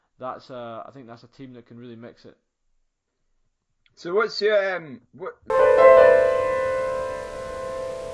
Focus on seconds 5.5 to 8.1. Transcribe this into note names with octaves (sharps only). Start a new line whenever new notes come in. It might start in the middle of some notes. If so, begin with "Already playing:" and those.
Already playing: A4 C5
B4 D5
C5 E5
B4 D5